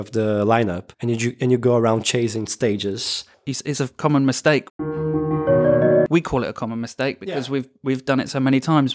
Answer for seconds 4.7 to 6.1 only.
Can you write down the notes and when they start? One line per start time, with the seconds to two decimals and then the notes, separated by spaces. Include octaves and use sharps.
4.79 D#3
4.97 D#3
5.14 D#3
5.31 D#3
5.47 B2 C#5
5.65 A#3 D5
5.81 F#3 D#5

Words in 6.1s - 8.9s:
We call it a common mistake because Yeah. we've we've done it so many times.